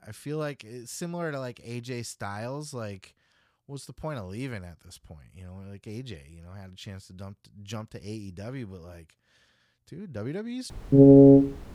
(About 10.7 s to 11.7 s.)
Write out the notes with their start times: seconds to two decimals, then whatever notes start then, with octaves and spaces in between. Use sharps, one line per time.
10.92 C#3